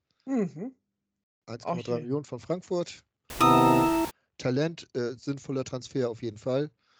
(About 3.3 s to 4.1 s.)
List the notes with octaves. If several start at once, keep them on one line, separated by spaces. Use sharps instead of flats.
C3 D#3 B3 E4 A5 A#5 D#6 E6